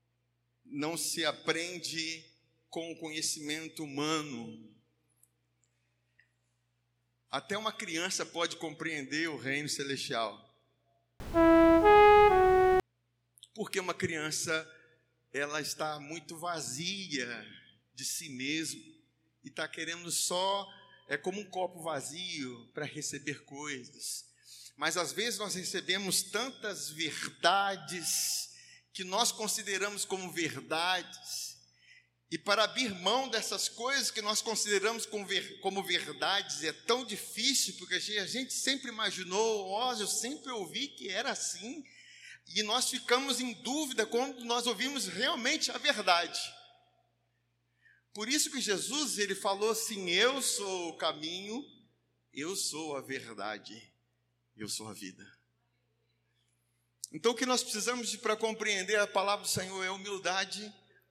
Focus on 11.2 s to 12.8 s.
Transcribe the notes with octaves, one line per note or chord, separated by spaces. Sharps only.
E4
G#4
F#4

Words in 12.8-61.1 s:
Porque uma criança ela está muito vazia de si mesma e está querendo só é como um copo vazio para receber coisas. Mas às vezes nós recebemos tantas verdades que nós consideramos como verdades e para abrir mão dessas coisas que nós consideramos como verdades é tão difícil, porque a gente sempre imaginou, ó, oh, eu sempre ouvi que era assim, e nós ficamos em dúvida quando nós ouvimos realmente a verdade. Por isso que Jesus ele falou assim: Eu sou o caminho, eu sou a verdade, eu sou a vida. Então o que nós precisamos para compreender a palavra do Senhor é humildade